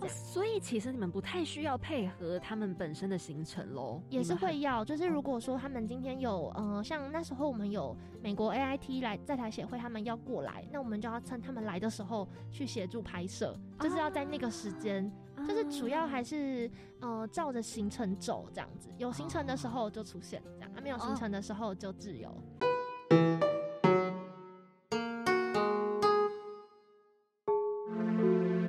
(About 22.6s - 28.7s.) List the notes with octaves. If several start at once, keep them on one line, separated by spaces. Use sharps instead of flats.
B4
E3
D5
F#3
A#3
F#4
G#3
G#4
G#4 A5
F3 A3
F#4 A4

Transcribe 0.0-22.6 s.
所以其实你们不太需要配合他们本身的行程喽，也是会要。就是如果说他们今天有呃，像那时候我们有美国 AIT 来在台协会，他们要过来，那我们就要趁他们来的时候去协助拍摄，就是要在那个时间。就是主要还是呃照着行程走这样子，有行程的时候就出现这样，没有行程的时候就自由。